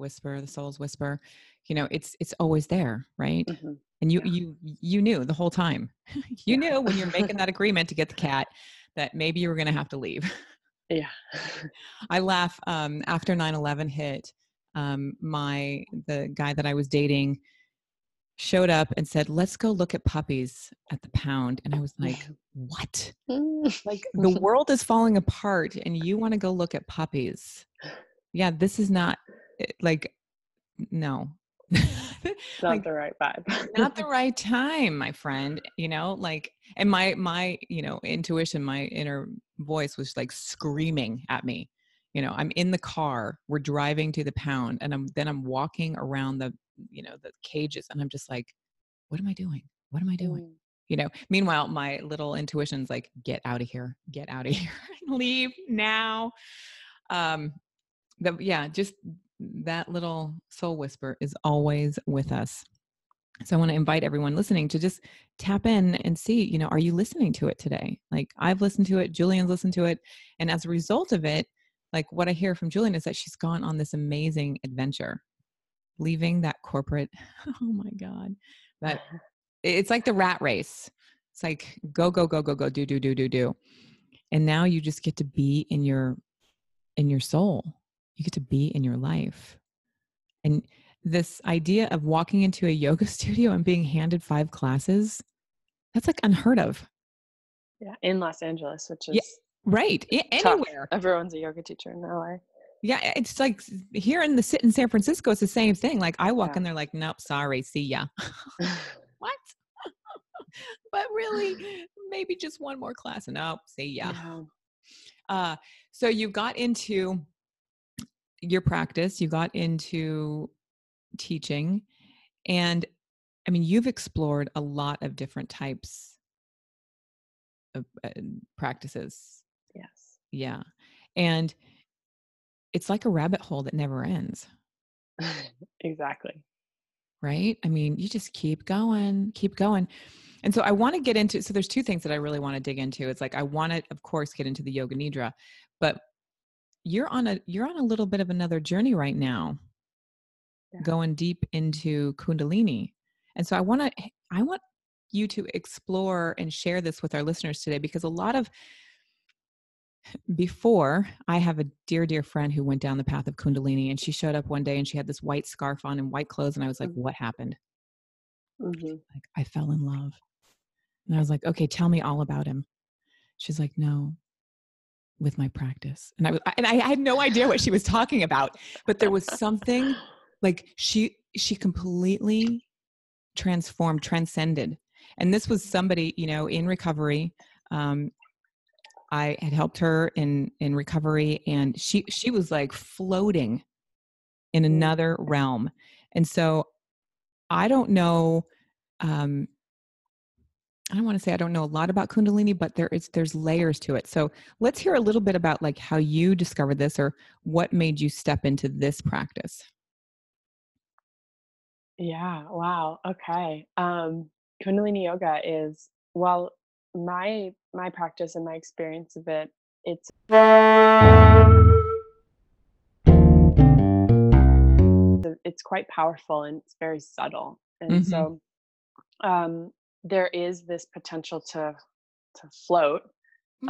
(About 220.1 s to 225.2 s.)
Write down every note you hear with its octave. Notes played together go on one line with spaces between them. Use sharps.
A3 E5
A4
E2 G#2
F#1 D#2 D#3 F3
B1 D3 C4
G2
A#2
C2
F#2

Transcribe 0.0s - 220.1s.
whisper, the soul's whisper. You know, it's it's always there, right? Mhm. And you Yeah. you you knew the whole time. you Yeah. knew when you're making that agreement to get the cat that maybe you were going to have to leave. yeah I laugh. Um, after 9/11 hit, um, my the guy that I was dating showed up and said, "Let's go look at puppies at the pound," and I was like, "What?" like the world is falling apart and you want to go look at puppies. Yeah this is not eh, like no. Not like the right vibe. not the right time my friend you know like and my my you know intuition my inner voice was like screaming at me. You know i'm in the car we're driving to the pound and i'm then i'm walking around the you know the cages and i'm just like what am i doing? What am i doing? Mm. you know meanwhile my little intuition's like get out of here. Get out of here. Leave now. Um the, yeah just that little soul whisper is always with us. So i want to invite everyone listening to just tap in and see you know are you listening to it today? Like i've listened to it julian's listened to it and as a result of it like what i hear from julian is that she's gone on this amazing adventure leaving that corporate oh my god that it's like the rat race. It's like go go go go go do do do do do. And now you just get to be in your in your soul. You get to be in your life. And this idea of walking into a yoga studio and being handed five classes that's like unheard of. Yeah in los angeles which is yeah, right anywhere. everyone's a yoga teacher in la yeah it's like here in the sit in san francisco it's the same thing like i walk yeah. in there like nope sorry see ya. What? But really maybe just one more class and nope see ya. Yeah. uh so you got into your practice you got into teaching and i mean you've explored a lot of different types of uh, practices. Yes. Yeah. And it's like a rabbit hole that never ends. Exactly. Right? I mean you just keep going keep going. And so i want to get into so there's two things that i really want to dig into. It's like i want to of course get into the yoga nidra but you're on a you're on a little bit of another journey right now. Yeah. going deep into kundalini. And so i want to i want you to explore and share this with our listeners today because a lot of before i have a dear dear friend who went down the path of kundalini and she showed up one day and she had this white scarf on and white clothes and i was like mm-hmm. what happened? Mm-hmm. like i fell in love. And i was like okay tell me all about him. She's like no with my practice. And i was and i had no idea what she was talking about but there was something like she she completely transformed transcended. And this was somebody you know in recovery um, I had helped her in in recovery and she she was like floating in mm. another realm. And so I don't know um I don't want to say I don't know a lot about kundalini but there is there's layers to it. So let's hear a little bit about like how you discovered this or what made you step into this practice. Yeah, wow. Okay. Um kundalini yoga is well my my practice and my experience of it it's